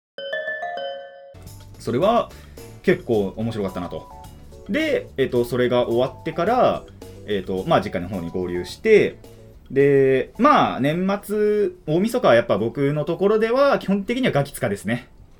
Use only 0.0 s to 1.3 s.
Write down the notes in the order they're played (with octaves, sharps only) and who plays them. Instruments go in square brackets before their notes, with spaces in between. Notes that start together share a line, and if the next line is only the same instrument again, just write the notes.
[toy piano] C#5
D#5
D#5
F5
C#5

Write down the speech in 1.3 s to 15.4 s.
それは結構面白かったなと。で、えっと、それが終わってから、えっとまあ、実家の方に合流してでまあ年末大晦日はやっぱ僕のところでは基本的にはガキ使ですね